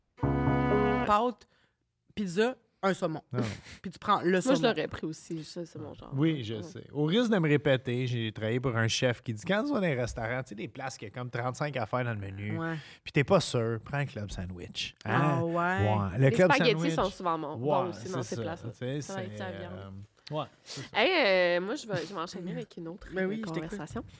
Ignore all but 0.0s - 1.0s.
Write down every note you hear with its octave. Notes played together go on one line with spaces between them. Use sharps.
C#2 B3
C#2
G#3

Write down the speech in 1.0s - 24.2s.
pâte, pizza, un saumon. Non. Puis tu prends le Moi, saumon. je l'aurais pris aussi. Ça, c'est mon genre. Oui, je sais. Au risque de me répéter, j'ai travaillé pour un chef qui dit quand tu vas dans un restaurant, tu sais, des places qui a comme 35 affaires dans le menu, Ouais. puis t'es pas sûr, prends un club sandwich. Ah Hein? ouais. Le Les club spaghettis sandwich. sont souvent bons, Ouais, bons aussi dans c'est ces ça. places-là. Ça euh, ouais. Hey, euh, moi, je vais, je vais enchaîner avec une autre Ben euh, oui, conversation.